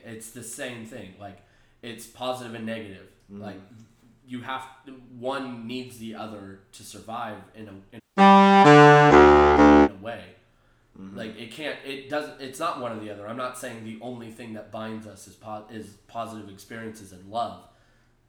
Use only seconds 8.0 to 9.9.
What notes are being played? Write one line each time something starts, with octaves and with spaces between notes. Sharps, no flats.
G3
D3
D2
D2